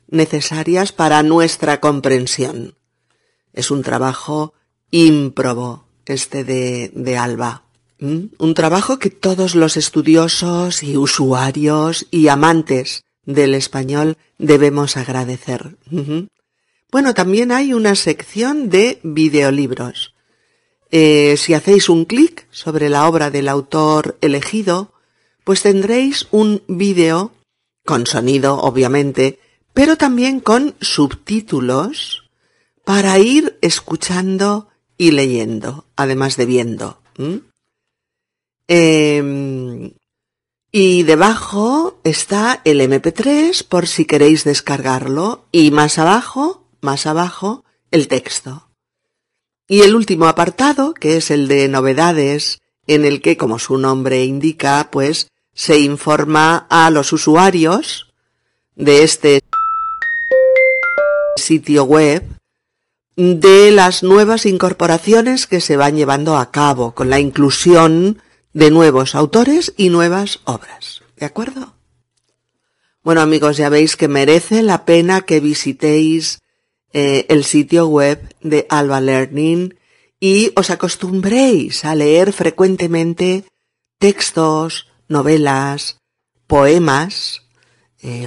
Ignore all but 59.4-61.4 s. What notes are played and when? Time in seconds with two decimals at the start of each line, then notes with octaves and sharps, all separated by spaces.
59.53 E6
60.02 A#6
60.31 C5
60.56 C7
60.83 F6
60.98 D5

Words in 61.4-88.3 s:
sitio web de las nuevas incorporaciones que se van llevando a cabo con la inclusión de nuevos autores y nuevas obras. ¿De acuerdo? Bueno amigos, ya veis que merece la pena que visitéis eh, el sitio web de Alba Learning y os acostumbréis a leer frecuentemente textos, novelas, poemas, eh,